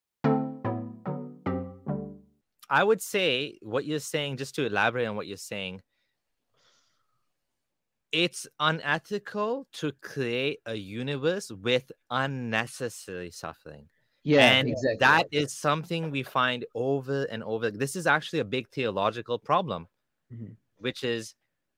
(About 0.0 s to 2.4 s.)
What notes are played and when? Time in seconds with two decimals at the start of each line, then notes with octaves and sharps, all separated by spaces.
0.24 D3 A3 C4 E4 A4
0.64 A2 F#3 B3 E4
1.06 D3 F#3 B3
1.46 F#2 F#3 C4 G4
1.86 D2 D3 G3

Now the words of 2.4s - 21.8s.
I would say what you're saying, just to elaborate on what you're saying, it's unethical to create a universe with unnecessary suffering. yeah and exactly that is something we find over and over. This is actually a big theological problem, Mhm. which is